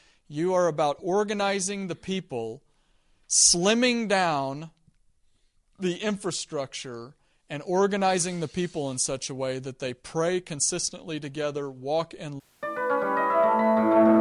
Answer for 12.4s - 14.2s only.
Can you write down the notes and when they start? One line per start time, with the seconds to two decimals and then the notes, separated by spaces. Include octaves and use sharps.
12.63 D5
12.76 B4
12.90 C#4
13.02 G3
13.17 D#5
13.30 E5
13.43 A3
13.59 B5
13.77 A2
13.91 A3
14.05 B2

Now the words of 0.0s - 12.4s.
you are about organizing the people, slimming down the infrastructure and organizing the people in such a way that they pray consistently together, walk in